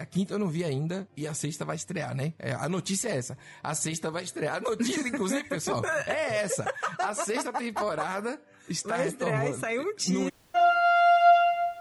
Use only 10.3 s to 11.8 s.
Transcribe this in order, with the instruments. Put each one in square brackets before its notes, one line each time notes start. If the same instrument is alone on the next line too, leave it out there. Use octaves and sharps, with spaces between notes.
[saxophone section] F5